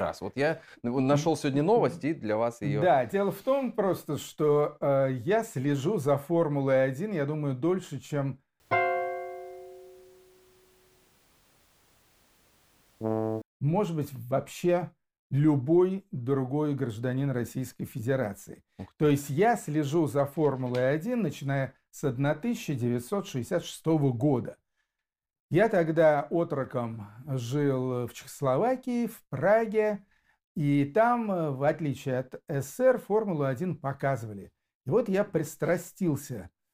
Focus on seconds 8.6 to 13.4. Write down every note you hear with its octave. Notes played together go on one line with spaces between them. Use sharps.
F#4 C5 F5
A2